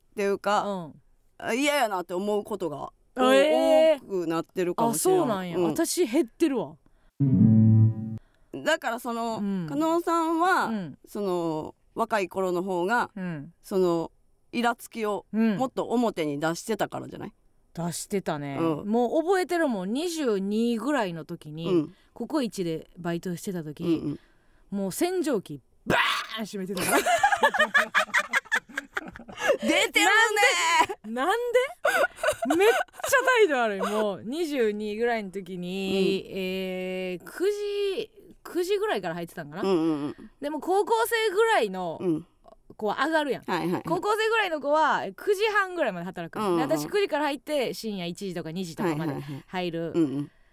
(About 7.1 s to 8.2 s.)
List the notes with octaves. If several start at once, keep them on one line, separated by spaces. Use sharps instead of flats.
C#3
C3
F#2
A2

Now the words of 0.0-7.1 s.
ていううか、ん。あ嫌やなって思うことが、あえー。多くなってるかあもしれないそうなんや、う私減ってるわ。